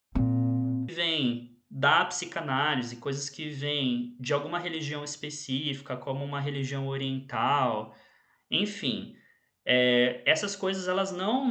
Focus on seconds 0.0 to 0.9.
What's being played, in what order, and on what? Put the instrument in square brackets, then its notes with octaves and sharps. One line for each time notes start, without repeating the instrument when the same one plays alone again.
[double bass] A#2 [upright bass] C4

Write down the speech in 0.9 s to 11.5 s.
vêm da psicanálise, coisas que vêm de alguma religião específica, como uma religião oriental, enfim. É, essas coisas elas não